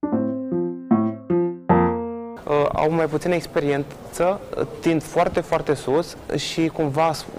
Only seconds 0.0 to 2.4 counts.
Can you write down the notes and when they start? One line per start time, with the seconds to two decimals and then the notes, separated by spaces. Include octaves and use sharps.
0.03 D4
0.12 A2 C4
0.52 F3
0.91 A2
1.30 F3
1.69 F2 A#3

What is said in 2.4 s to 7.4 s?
au mai puțină experiență, tind foarte, foarte sus și cumva